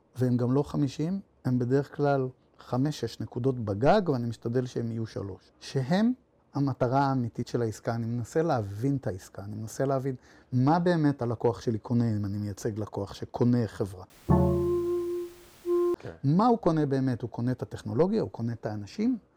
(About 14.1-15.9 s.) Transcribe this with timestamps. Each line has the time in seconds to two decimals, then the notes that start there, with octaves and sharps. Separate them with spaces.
14.28 E2 C#3 F#3 A3 F4
15.66 F4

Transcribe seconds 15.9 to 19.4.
כן. מה הוא קונה באמת? הוא קונה את הטכנולוגיה, הוא קונה את האנשים,